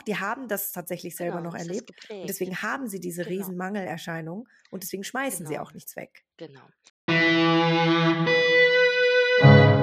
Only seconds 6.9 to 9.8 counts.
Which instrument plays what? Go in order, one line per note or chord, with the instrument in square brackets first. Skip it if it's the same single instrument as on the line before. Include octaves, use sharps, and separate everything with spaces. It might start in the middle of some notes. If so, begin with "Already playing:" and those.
[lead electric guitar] E3
B4
[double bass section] G#2 C#3 G#3